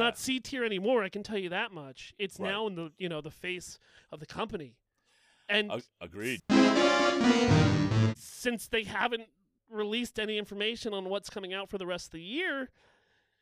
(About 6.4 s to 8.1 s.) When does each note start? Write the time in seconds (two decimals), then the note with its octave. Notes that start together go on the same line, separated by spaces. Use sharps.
6.50 G#3 C4 E4
6.76 C#4 F4 D5
7.21 A#3 B3
7.48 G2 A#2 D#3
7.62 G2
7.91 A2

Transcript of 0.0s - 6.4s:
not C tier anymore. I can tell you that much. It's Right. now in the you know the face of the company, and Ag- agreed.